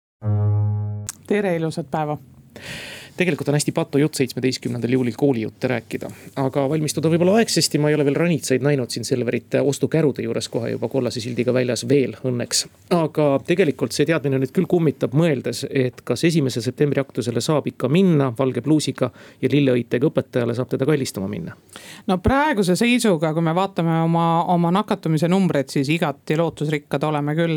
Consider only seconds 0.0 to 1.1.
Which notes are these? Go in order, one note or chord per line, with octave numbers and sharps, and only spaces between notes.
G#2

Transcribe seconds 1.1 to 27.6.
tere, ilusat päeva tegelikult on hästi patu jutt seitsmeteistkümnendal juulil koolijutte rääkida. aga valmistuda võib-olla aegsasti, ma ei ole veel ranitsaid näinud siin Selverite ostukärude juures kohe juba kollase sildiga väljas veel õnneks. aga tegelikult see teadmine nüüd küll kummitab, mõeldes, et kas esimese septembri aktusele saab ikka minna valge pluusiga ja lilleõitega õpetajale saab teda kallistama minna. no praeguse seisuga, kui me vaatame oma, oma nakatumise numbreid, siis igati lootusrikkad oleme küll,